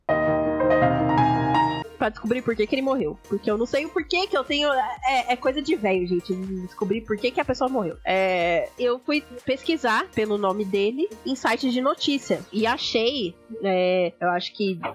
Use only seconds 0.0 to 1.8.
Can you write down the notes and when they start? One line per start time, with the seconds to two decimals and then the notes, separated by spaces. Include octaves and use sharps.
0.09 D#2 D#5
0.27 D#2
0.46 D#3
0.60 D#2 C5
0.70 D#5
0.81 C3 F5
1.00 D#3
1.09 A#5
1.17 C3 G#5
1.36 D#3
1.54 D#3 A#5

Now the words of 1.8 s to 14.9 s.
Pra descobrir por que, que ele morreu. Porque eu não sei o porquê que eu tenho. É, é coisa de velho, gente. Descobrir por que, que a pessoa morreu. É, eu fui pesquisar pelo nome dele em sites de notícia. E achei. é, eu acho que.